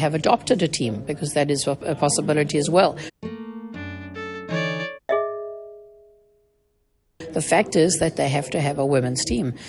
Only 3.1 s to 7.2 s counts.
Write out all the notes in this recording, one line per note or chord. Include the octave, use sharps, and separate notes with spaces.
A3 A#3
F#2 D4
A4
D3 E3 D#4 C#5 D5
G#4 D#5 E5